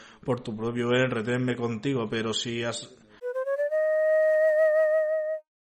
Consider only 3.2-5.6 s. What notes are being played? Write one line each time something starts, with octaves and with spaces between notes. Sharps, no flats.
B4
C5
C#5
D5
D#5